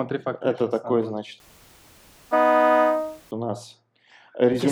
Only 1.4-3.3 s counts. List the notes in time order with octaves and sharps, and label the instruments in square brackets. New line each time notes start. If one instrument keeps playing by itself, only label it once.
[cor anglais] B3 [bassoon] D#4